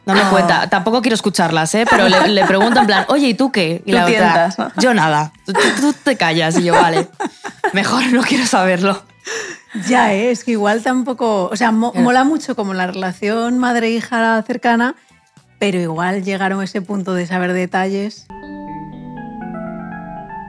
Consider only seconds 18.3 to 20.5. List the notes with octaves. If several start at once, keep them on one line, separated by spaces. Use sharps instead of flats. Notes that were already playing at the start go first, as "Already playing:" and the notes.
Already playing: G3 A5
D4
D#3
B3
A3 G#5
F3 F#5
E5
D3 F5
G5
D3 G#5
G3 G#5
A5